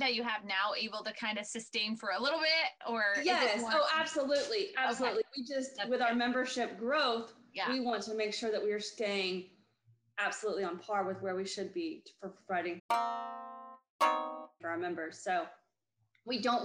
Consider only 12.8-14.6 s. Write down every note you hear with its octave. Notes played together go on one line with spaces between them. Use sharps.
A#3 C4
B3 C4 D#4 C#5